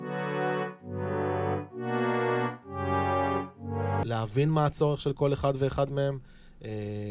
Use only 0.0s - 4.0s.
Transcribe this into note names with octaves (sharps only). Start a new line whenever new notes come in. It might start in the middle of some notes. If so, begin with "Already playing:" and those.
Already playing: D3 F#3 B3 F#4
G2 D3 F#3 B3
B2 A#3 D4 F#4
F#2 C#3 G3 C#4 G4
G2 D3 A#3 C#4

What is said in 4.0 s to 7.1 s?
להבין מה הצורך של כל אחד ואחד מהם, אה,